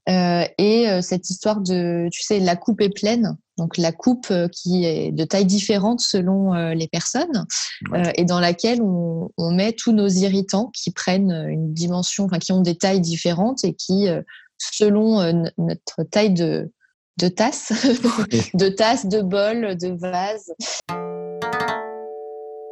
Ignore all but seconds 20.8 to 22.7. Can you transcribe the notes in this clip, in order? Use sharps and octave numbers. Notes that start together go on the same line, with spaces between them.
F3 F4 A4 D5 F#5
A#3 F4 A4 D5 F#5
B3
A#3
A3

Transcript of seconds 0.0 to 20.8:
euh, et euh, cette histoire de, tu sais, la coupe est pleine. Donc la coupe qui est de taille différente selon les personnes et dans laquelle on, on, met tous nos irritants qui prennent une dimension, enfin qui ont des tailles différentes et qui, selon notre taille de, de tasses, de tasses, de bols, de vases,